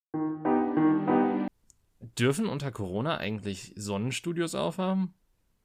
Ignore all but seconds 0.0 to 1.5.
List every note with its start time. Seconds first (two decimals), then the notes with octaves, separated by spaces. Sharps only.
0.14 D#3
0.45 B3 D4 D#4 G4
0.77 D#3 G3
1.08 B3 D#4 G4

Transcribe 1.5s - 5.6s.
dürfen unter Corona eigentlich Sonnenstudios aufhaben?